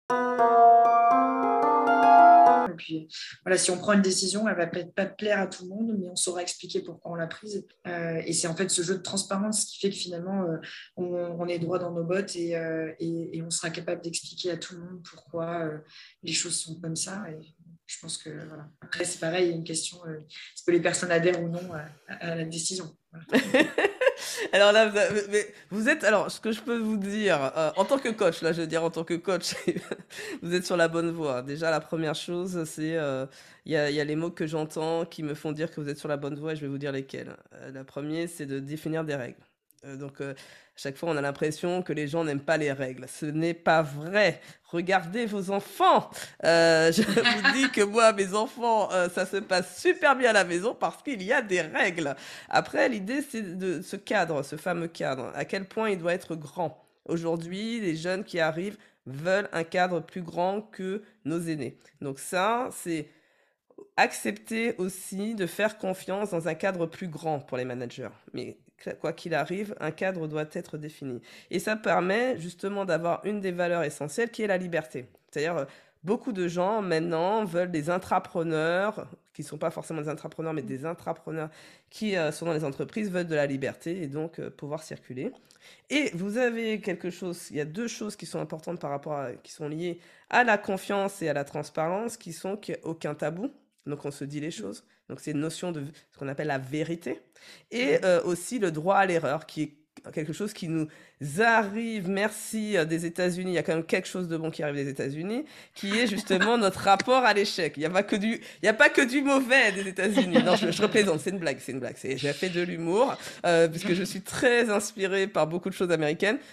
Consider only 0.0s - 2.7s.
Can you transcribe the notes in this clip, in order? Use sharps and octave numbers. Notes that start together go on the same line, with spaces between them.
B3
A#3
D6
C4
G#4
D4
F5
G#5
E4
B3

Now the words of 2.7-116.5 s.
Et puis, voilà, si on prend une décision, elle va peut-être pas plaire à tout le monde, mais on saura expliquer pourquoi on l'a prise. Euh, et c'est en fait ce jeu de transparence qui fait que finalement, euh, on, est droit dans nos bottes euh, et, et, on sera capable d'expliquer à tout le monde pourquoi les choses sont comme ça. Et je pense que, voilà. Après, c'est pareil, il y a une question, est-ce que les personnes adhèrent ou non à, la décision alors là, vous, êtes. Alors, ce que je peux vous dire, euh, en tant que coach, là, je veux dire en tant que coach, vous êtes sur la bonne voie. Déjà, la première chose, c'est. Euh, il y, a, y, a, les mots que j'entends qui me font dire que vous êtes sur la bonne voie et je vais vous dire lesquels. Euh, la première, c'est de définir des règles. Donc, chaque fois, on a l'impression que les gens n'aiment pas les règles. Ce n'est pas vrai. Regardez vos enfants. Euh, je vous dis que moi, mes enfants, euh, ça se passe super bien à la maison parce qu'il y a des règles. Après, l'idée, c'est de ce cadre, ce fameux cadre. À quel point il doit être grand. Aujourd'hui, les jeunes qui arrivent veulent un cadre plus grand que nos aînés. Donc ça, c'est accepter aussi de faire confiance dans un cadre plus grand pour les managers. Mais quoi qu'il arrive, un cadre doit être défini. Et ça permet justement d'avoir une des valeurs essentielles qui est la liberté. C'est-à-dire, euh, beaucoup de gens maintenant veulent des intrapreneurs, qui ne sont pas forcément des intrapreneurs, mais des intrapreneurs qui euh, sont dans les entreprises, veulent de la liberté et donc euh, pouvoir circuler. Et vous avez quelque chose, il y a deux choses qui sont importantes par rapport à, qui sont liées à la confiance et à la transparence, qui sont qu'il n'y a aucun tabou. Donc on se dit les choses. Donc c'est une notion de ce qu'on appelle la vérité. Et euh, aussi le droit à l'erreur, qui est quelque chose qui nous arrive, merci euh, des États-Unis, il y a quand même quelque chose de bon qui arrive des États-Unis, qui est justement notre rapport à l'échec. Il n'y a pas que du, mauvais des États-Unis. Non, je, représente, c'est une blague, c'est une blague. J'ai fait de l'humour euh, parce je suis très inspirée par beaucoup de choses américaines,